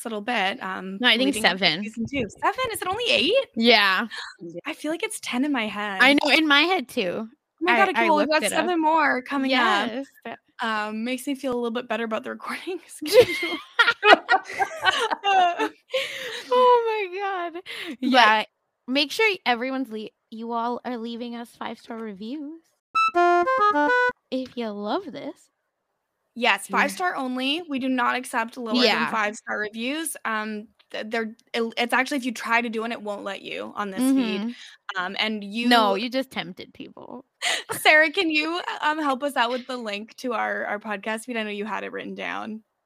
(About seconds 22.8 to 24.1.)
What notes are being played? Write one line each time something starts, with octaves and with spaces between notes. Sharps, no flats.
E6
F4
C5
G#4
D4
B4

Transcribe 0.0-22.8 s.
little bit. Um, No, I think leading up to seven. Season two. Seven? Is it only eight? Yeah. I feel like it's ten in my head. I know in my head too. Oh my I- god, I okay, well, we've got it up. seven more coming up. Um, makes me feel a little bit better about the recording schedule. oh my god. Yeah. Make sure everyone's le- you all are leaving us five star reviews